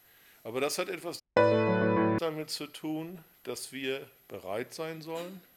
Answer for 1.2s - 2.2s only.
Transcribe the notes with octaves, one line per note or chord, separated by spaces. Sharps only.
A2 B4 D5
A3
F#3
A2
A2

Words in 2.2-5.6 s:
damit zu tun, dass wir bereit sein sollen,